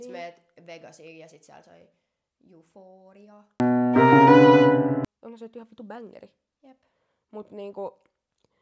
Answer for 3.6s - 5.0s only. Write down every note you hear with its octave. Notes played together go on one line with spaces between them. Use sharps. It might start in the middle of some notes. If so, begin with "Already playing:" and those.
Already playing: B2
C3 A#4
C#3
D3 B4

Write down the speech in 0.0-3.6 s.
sä meet Vegasiin ja sit siellä soi Euphoria.